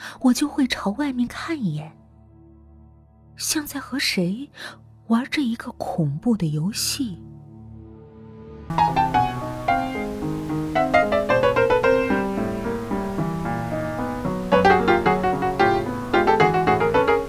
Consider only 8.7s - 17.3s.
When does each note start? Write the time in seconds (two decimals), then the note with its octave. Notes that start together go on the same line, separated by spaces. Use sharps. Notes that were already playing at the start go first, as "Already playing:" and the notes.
Already playing: E3
8.78 G#5 A#5
8.88 C3
8.96 G5 A5
9.14 B2 F#5 G#5
9.41 D#4
9.68 C4 F5 G5
9.95 G#3
10.22 D#3
10.49 D#3
10.75 C4 E5 F#5
10.94 D#5 F5
11.02 G#3
11.12 D5 E5
11.29 B2 C5 D5
11.43 B4 C#5
11.56 B2 A#4 C5
11.70 A4 B4
11.83 C4 A#4 C5
12.10 G3
12.37 A2
12.64 A#3
12.91 G3
13.18 E3
13.45 A#2
13.72 D#4
13.98 B3
14.25 F#3
14.52 F#2 B4 C#5
14.65 G4
14.70 F#4 G#4
14.80 A#3
14.88 F4 G4
15.06 F#3 F#4 G#4
15.23 F#4
15.33 C#3
15.42 F#4
15.59 A2 F4 G4
15.86 B3
16.13 G#3 F4 G4
16.27 G4 A4
16.40 E3 F#4 G#4
16.54 F#4
16.67 A2 F#4 G#4
16.80 G#4 A#4
16.94 C#4 A4 B4
17.07 G#4 A#4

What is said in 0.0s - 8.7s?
我就会朝外面看一眼，像在和谁玩着一个恐怖的游戏。